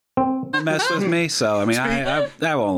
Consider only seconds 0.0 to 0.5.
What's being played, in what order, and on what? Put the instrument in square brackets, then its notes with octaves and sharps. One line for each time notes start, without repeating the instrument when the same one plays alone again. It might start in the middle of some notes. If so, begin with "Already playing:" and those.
[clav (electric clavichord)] C4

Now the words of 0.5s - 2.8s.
will mess with me. So I mean, I, I, I won't